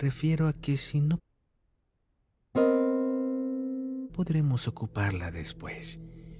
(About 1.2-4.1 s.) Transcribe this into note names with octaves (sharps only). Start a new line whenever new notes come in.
B3 C4 A#4 D#5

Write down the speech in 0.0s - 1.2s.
refiero a que si no